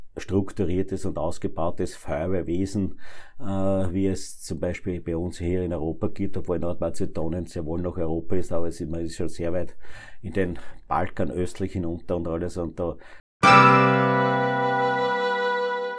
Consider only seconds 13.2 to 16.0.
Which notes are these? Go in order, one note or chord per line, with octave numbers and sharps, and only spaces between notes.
C3 G3 A#3 C4 B4 D6 E6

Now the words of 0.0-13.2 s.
strukturiertes und ausgebautes Feuerwehrwesen, äh, wie es zum Beispiel bei uns hier in Europa gibt, obwohl Nordmazedonien sehr wohl noch Europa ist, aber es ist, man ist schon sehr weit in den Balkan östlich hinunter und alles und da